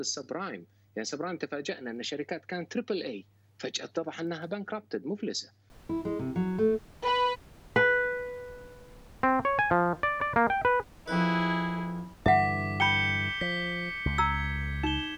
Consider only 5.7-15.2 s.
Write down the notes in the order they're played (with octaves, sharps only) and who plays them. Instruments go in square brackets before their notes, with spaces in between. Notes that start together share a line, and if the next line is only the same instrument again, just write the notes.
[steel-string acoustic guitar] E4
G#3
C3
F#3
A3
[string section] B4
[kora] B4
[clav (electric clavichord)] C4
C#5
G#5
F3
D5
D5
A#3
G5
B4
[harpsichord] F2 B4 [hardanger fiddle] E4 G#4
[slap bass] G2 D3 E3 [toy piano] E5 F#5 [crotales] D6 B6
[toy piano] G5 B5 [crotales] G6 C#7 G7
[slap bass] F3 [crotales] B6
[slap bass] C#2
[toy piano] A#5 E6 [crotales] G#6
[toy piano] D#4 [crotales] E7 G7